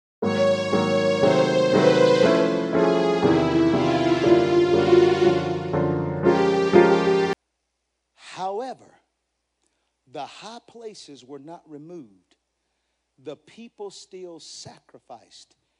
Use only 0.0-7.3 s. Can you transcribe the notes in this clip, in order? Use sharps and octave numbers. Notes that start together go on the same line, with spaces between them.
G#2 D#3 F#3 A#3 C#5
G#2 D#3 F#3 A#3 C#5
C3 D#3 F#3 A3 C5
C3 D#3 F#3 A3 B4
F3 A3 C#4 E4
F3 A3 C#4 E4 G#4
E2 C3 D#3 E4
E2 C3 D#3 F4
F#2 D3 G3 A#3 D4 F4
F#2 D3 G3 A#3 D4 F#4
F#2 D3 F3
F#2 D3 F3
F3 G#3 C#4 F4 G4 A#4
F3 G#3 C#4 F4 A#4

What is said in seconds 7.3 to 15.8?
However, the high places were not removed. The people still sacrificed